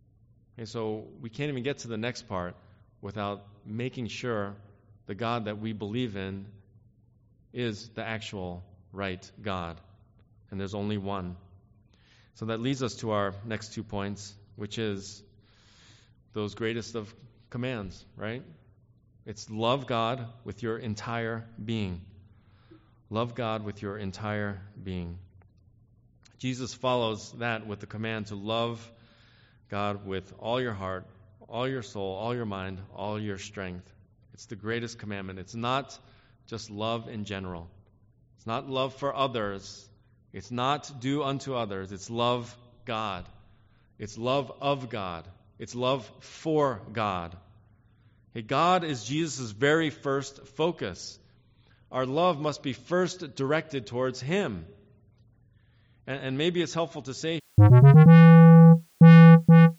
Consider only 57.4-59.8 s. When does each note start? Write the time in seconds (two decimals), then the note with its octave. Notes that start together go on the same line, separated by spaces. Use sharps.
57.58 G#2
57.70 B2
57.82 C#3
57.94 D#3
58.06 E3
59.01 E3
59.49 E3